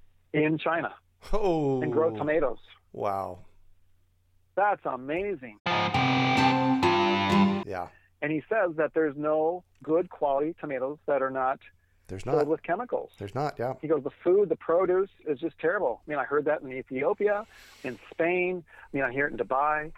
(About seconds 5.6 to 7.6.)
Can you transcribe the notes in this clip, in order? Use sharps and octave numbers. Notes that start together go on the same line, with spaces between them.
G#2 F3
C3 B3 G4
C3 C4 A5
G2 F4
G3 F4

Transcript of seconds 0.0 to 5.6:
in China Oh. and grow tomatoes. Wow. That's amazing.